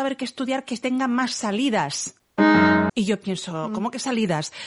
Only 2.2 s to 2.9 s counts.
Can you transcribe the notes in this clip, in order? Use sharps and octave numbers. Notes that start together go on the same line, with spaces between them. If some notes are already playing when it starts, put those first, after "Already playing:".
G#3 D#4
F#2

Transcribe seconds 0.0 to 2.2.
ver qué estudiar que tenga más salidas.